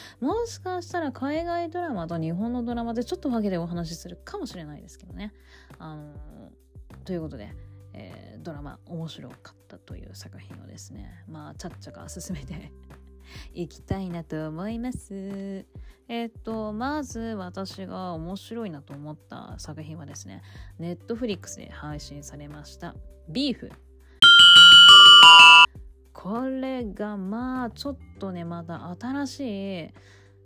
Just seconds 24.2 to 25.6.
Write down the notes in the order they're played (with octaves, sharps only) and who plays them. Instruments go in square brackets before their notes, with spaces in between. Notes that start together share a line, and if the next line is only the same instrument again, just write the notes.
[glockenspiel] F6 G7
F#7
F6 F#7
F#7
D6 F#7
F#7
B5 F7
E7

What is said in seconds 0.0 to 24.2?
もしかしたら海外ドラマと日本のドラマでちょっと分けてお話しするかもしれないですけどねあのということでえー、ドラマ面白かったという作品をですねまあちゃっちゃか進めていきたいなと思います。えっ、と、まず私が面白いなと思った作品はですね、ネットフリックスで配信されました、ビーフ。